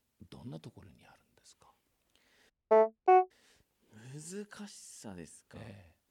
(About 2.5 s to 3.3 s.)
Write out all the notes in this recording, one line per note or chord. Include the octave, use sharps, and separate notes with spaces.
A3
F#4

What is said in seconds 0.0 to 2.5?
どんなところにあるんですか、